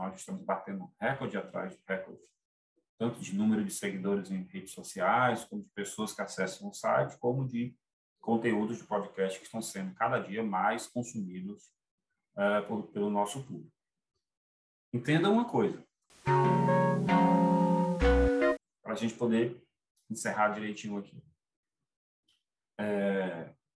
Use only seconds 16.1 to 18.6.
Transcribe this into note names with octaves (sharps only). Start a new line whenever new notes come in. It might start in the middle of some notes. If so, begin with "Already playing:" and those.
C#3 F#4 A#5
F3 G3 A#3
C#5
F3 F#3 G#3 C#4 F5 A#5
B1 C#4 B4 F#5
F4 D#5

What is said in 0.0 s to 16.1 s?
Nós estamos batendo recorde atrás de recorde, tanto de número de seguidores em redes sociais, como de pessoas que acessam o site, como de conteúdos de podcast que estão sendo cada dia mais consumidos uh, por, pelo nosso público. Entenda uma coisa,